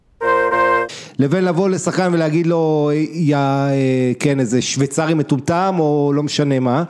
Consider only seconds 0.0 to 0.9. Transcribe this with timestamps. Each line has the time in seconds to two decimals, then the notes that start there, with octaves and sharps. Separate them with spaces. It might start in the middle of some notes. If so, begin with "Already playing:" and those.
0.21 A#2 A#4 C5
0.51 A#2 A#4 C5